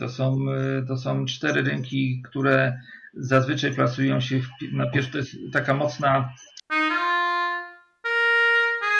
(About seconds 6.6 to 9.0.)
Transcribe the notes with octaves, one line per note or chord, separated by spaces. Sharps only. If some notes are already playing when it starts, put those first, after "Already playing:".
D#4
F4
A#4
G#4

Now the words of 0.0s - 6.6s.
To są, y, to są cztery rynki, które zazwyczaj plasują się w, na pierwszy, to jest taka mocna,